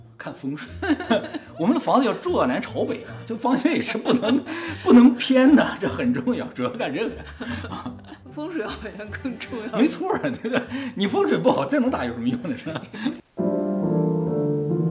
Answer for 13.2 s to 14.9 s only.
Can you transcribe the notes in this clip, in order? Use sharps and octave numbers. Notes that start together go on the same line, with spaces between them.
G3 D4 F4 C5 E5
E3 A#3 D4 F4 A4
D3 A3 D4
E3 A#3 F4